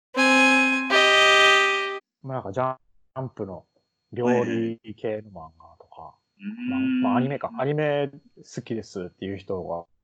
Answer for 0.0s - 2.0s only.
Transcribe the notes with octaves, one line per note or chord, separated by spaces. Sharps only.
C4 G#5
G4 D#5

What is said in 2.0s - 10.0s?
まあなんかジャンプの料理系の漫画とか、まあ、まあアニメか。アニメ好きですっていう人